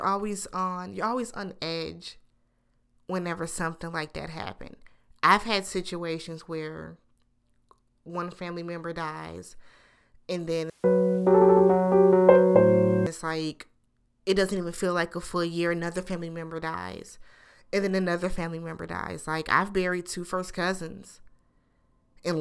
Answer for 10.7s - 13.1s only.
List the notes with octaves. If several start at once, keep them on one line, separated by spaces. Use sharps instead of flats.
F#3 B4
F#3 G4
A4
G4
A4
G4
F#3 F#4
G4
F#3
C5
B4
A2 C5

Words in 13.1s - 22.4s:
it's like it doesn't even feel like a full year another family member dies and then another family member dies. Like i've buried two first cousins in